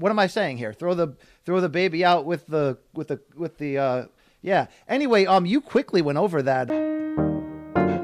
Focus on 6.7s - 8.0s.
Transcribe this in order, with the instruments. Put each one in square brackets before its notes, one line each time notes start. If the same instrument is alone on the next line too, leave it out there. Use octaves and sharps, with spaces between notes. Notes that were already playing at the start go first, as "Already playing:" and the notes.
Already playing: [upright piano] D#4
[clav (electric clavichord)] D#2 D#3 G3
[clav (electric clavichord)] F#2 D3 F#3 A#3 [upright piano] F4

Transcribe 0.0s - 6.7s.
What am I saying here? Throw the throw the baby out with the with the with the. Uh, yeah. Anyway, um, you quickly went over that.